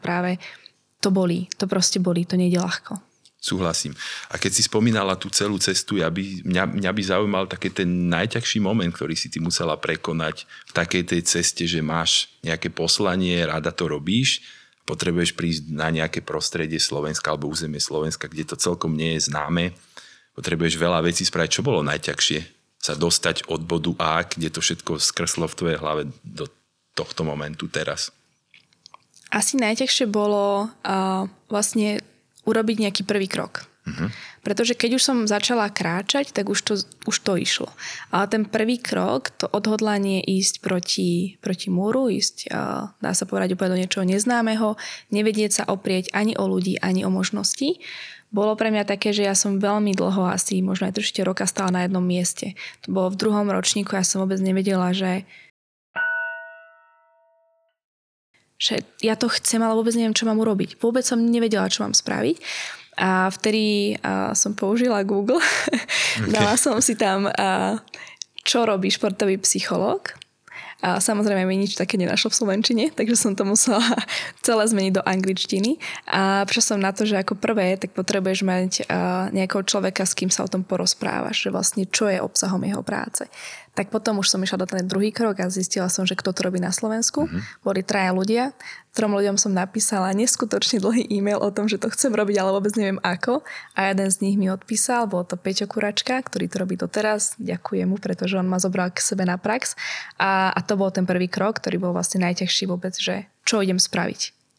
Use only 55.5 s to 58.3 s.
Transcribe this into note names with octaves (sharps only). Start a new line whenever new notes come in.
E5 A#5 F#6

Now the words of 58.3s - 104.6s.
že ja to chcem, ale vôbec neviem, čo mám urobiť. Vôbec som nevedela, čo mám spraviť. A vtedy a, som použila Google. Okay. Dala som si tam, a, čo robí športový psychológ a samozrejme mi nič také nenašlo v Slovenčine, takže som to musela celé zmeniť do angličtiny. A prišla som na to, že ako prvé, tak potrebuješ mať nejakého človeka, s kým sa o tom porozprávaš, že vlastne čo je obsahom jeho práce. Tak potom už som išla do ten druhý krok a zistila som, že kto to robí na Slovensku. Mm-hmm. Boli traja ľudia. Trom ľuďom som napísala neskutočne dlhý e-mail o tom, že to chcem robiť, ale vôbec neviem ako. A jeden z nich mi odpísal, bol to Peťo Kuračka, ktorý to robí doteraz. Ďakujem mu, pretože on ma zobral k sebe na prax. A, a to bol ten prvý krok, ktorý bol vlastne najťažší vôbec, že čo idem spraviť.